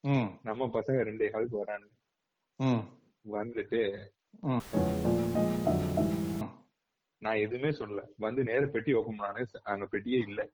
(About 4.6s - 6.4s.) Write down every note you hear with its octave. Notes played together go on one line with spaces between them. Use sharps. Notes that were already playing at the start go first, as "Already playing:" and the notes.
E2 C#3 F3 G#3 C#5
A#2 F3 A3 D5
A#2 F3 G#3 D#5
F2 D3 F#3 E5
G#2 E3 G3 E5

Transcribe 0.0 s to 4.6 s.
நம்ம பசங்க ரெண்டே காலுக்கு வரானு. வந்துட்டு